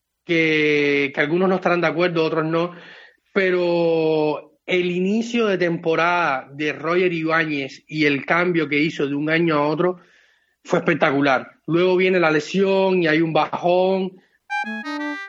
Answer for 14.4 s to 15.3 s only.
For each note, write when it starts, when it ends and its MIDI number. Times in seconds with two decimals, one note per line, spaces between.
14.50 14.63 79
14.50 14.63 80
14.65 14.81 57
14.65 14.82 80
14.84 15.12 62
14.84 14.97 63
14.99 15.24 67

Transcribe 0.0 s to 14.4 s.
que, que algunos no estarán de acuerdo, otros no, pero el inicio de temporada de Roger Ibáñez y el cambio que hizo de un año a otro fue espectacular. Luego viene la lesión y hay un bajón,